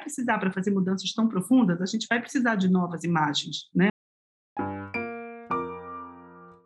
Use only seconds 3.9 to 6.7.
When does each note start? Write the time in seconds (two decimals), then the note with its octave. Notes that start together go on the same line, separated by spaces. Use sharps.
4.57 G2 G#5
4.94 A#3 D7
5.50 F2 A#4 D6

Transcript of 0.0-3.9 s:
precisar, para fazer mudanças tão profundas, a gente vai precisar de novas imagens, né?